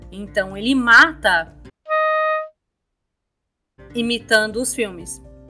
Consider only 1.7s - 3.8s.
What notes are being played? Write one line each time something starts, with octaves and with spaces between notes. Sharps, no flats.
D#5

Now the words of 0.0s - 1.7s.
Então ele mata